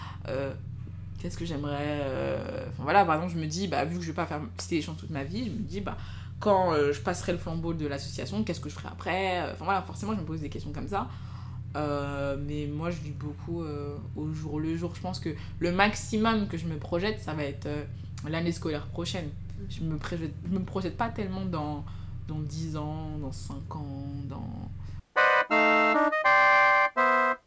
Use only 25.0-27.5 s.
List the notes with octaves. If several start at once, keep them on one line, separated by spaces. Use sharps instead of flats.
B4 C5 D5 D#5 F#5 B5
A3 D#4 F5 E6 F6
D4 D#4
D#5
D5 G5 C6
B3 C5 E5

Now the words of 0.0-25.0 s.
euh, qu'est-ce que j'aimerais euh, enfin voilà par exemple je me dis bah vu que je vais pas faire des chants toute ma vie je me dis bah quand je passerai le flambeau de l'association qu'est-ce que je ferai après enfin voilà forcément je me pose des questions comme ça Euh, mais moi je vis beaucoup euh, au jour le jour je pense que le maximum que je me projette ça va être euh, l'année scolaire prochaine je me projette, je me projette pas tellement dans dans 10 ans dans 5 ans dans